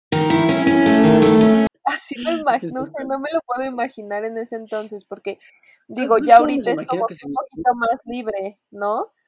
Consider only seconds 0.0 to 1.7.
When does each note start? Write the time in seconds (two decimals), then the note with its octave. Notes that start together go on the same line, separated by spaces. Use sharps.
0.12 D#3
0.30 E4
0.49 C#4
0.67 C#4
0.86 A3
1.04 D#3
1.22 A3
1.41 C#4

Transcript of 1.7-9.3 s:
Así lo imagino, no sé, no me lo puedo imaginar en ese entonces, porque digo, ya ahorita es como un poquito más libre, ¿no?